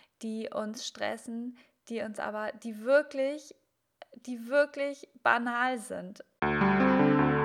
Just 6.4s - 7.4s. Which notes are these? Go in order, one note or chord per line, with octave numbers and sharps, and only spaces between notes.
D2
G3
C4
D3
D2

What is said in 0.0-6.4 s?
die uns stressen, die uns aber, die wirklich, die wirklich banal sind,